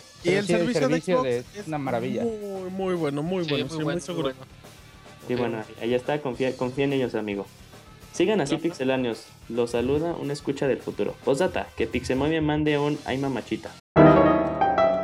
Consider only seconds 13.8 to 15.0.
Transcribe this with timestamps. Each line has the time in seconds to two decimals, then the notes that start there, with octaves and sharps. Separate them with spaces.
13.96 D#2 D#3 G3 B3 E4 E5
14.06 D#5
14.16 C#5
14.26 D#5
14.61 G5
14.78 E5